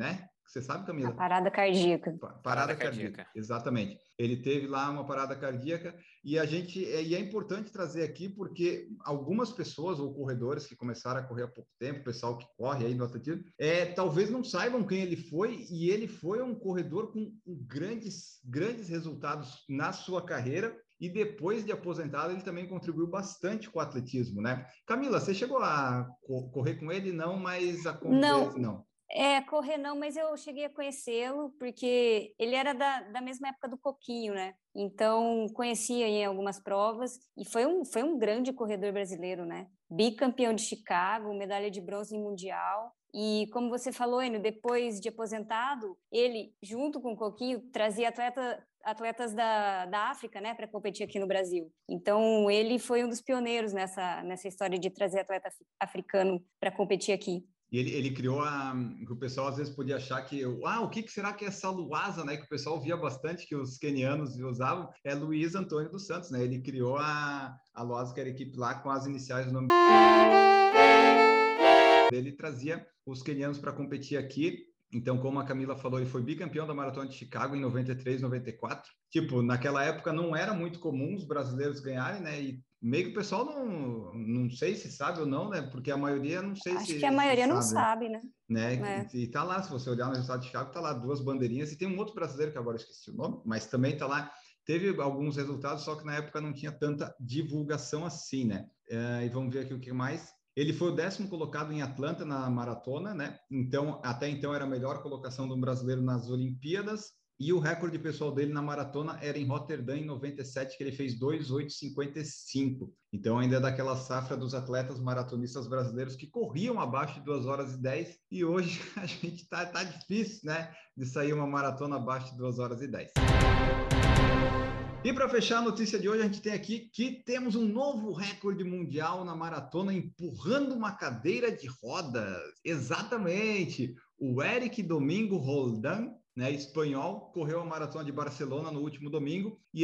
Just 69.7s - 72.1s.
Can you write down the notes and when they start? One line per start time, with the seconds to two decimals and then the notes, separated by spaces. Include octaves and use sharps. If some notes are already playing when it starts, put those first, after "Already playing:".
Already playing: F4
69.88 A3 E4 G4
70.31 G4
70.74 A#3 C#4 G4 A4 C#5 F5
71.17 A4
71.60 E4 G4 A#4 C#5 F5